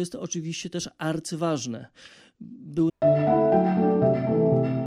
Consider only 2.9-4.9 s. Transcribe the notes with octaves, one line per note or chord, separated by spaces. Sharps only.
D3 E5
A3 E4 F#5
F#3 G5
A3 D4
C3 E5
E3 A3
C3